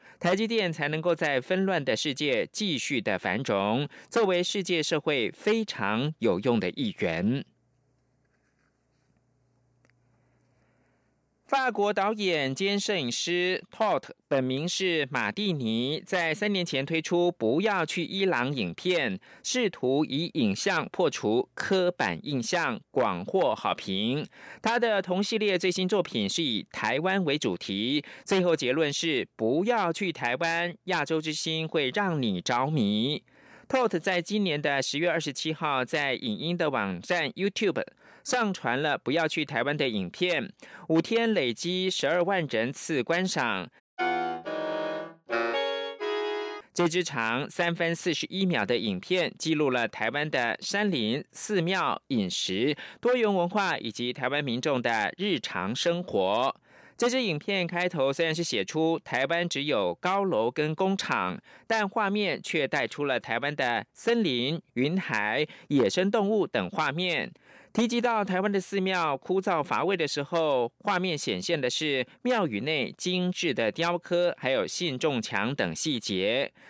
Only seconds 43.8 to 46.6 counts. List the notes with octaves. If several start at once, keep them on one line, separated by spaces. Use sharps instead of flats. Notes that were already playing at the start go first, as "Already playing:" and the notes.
E2 F4 F#5
D#3 E3 F#3 G#3 D#4 D5
F#2 A#2 F#3
C#4 G#4 A#4 C#5
D#4 E4 F#4 G#4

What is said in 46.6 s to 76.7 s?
这支长三分四十一秒的影片，记录了台湾的山林、寺庙、饮食、多元文化以及台湾民众的日常生活。这支影片开头虽然是写出台湾只有高楼跟工厂，但画面却带出了台湾的森林、云海、野生动物等画面。提及到台湾的寺庙枯燥乏味的时候，画面显现的是庙宇内精致的雕刻，还有信众墙等细节。